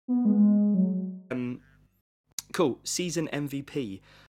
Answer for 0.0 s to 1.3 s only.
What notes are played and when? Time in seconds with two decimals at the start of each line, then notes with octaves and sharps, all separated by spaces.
0.08 B3
0.25 G#3
0.74 F#3